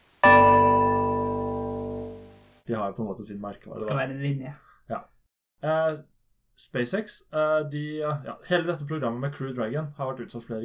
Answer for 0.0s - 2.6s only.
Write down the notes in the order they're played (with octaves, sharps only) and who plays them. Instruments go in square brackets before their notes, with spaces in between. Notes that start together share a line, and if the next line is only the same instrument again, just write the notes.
[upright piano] G1 G5 [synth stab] D5 [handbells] B5